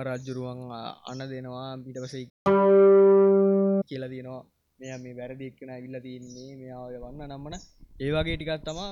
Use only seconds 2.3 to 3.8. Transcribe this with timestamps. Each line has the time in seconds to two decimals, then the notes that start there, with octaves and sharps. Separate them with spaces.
2.46 G3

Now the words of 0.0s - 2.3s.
රජ්ජුරුවන් අන දෙනවා ඊට පසේ